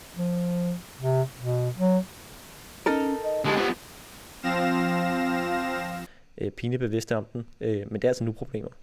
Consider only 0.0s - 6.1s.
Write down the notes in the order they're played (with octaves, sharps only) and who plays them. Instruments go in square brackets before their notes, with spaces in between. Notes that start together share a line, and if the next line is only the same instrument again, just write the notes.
[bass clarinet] F3
C3
B2
F#3
[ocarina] C#4 [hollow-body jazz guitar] D#4 A4 A#4
[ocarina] D#5
[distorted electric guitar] D3 G#3 [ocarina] G4
[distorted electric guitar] F3 B3
[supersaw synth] F3 C4 F5 A#6 E7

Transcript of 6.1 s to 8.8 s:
øh, pinligt bevidste om den. Øh, men det er altså nu problemer.